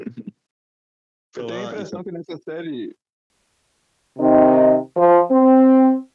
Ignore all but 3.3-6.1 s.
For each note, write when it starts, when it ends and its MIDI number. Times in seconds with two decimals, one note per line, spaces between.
4.19 4.76 48
4.19 4.76 51
4.19 4.76 60
4.19 4.76 63
4.97 5.21 53
5.30 5.95 60